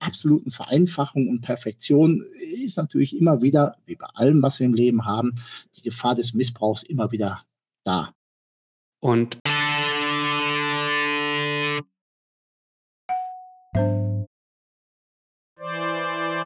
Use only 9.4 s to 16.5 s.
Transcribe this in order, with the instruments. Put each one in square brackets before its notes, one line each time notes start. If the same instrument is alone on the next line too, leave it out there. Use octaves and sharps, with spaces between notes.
[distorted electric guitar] D3 A4
[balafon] F#5
[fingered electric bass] G#2 F#3 B3 [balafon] D4 C5 E5
[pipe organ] E3 C5 D5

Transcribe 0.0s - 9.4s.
absoluten Vereinfachung und Perfektion ist natürlich immer wieder, wie bei allem, was wir im Leben haben, die Gefahr des Missbrauchs immer wieder da. Und